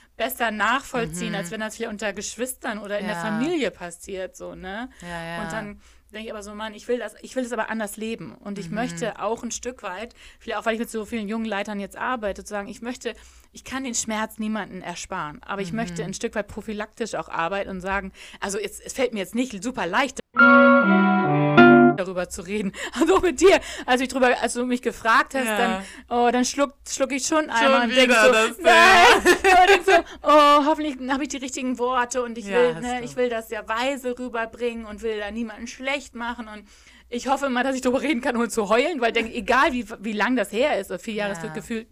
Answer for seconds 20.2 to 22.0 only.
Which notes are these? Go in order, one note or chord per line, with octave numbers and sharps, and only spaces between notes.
B3 C#5 E6 F6
G3 E4 F#4
D3 G3
B3 F4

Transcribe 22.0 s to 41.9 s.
darüber zu reden, also mit dir, als ich drüber, als du mich gefragt hast, ja. dann, oh, dann schluck, schluck ich schon, schon einmal und denke so, das, nein, ja. denk so, oh, hoffentlich habe ich die richtigen Worte und ich will, ne, ich will das ja weise rüberbringen und will da niemanden schlecht machen und ich hoffe mal, dass ich darüber reden kann, ohne zu heulen, weil denke, egal wie, wie lang das her ist, vier Jahre ja. ist gefühlt